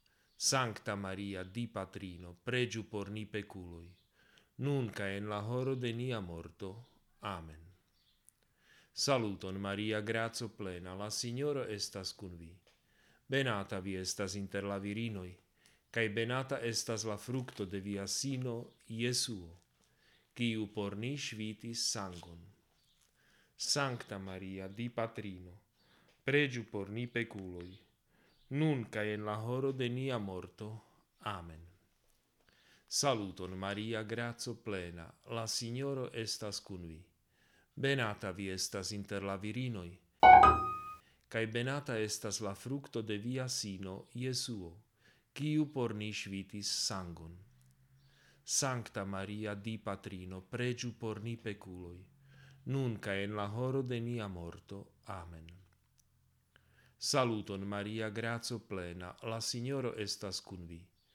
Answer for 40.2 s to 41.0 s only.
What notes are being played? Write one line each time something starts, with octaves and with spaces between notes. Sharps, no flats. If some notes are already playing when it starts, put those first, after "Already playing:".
F#5
G5
D#6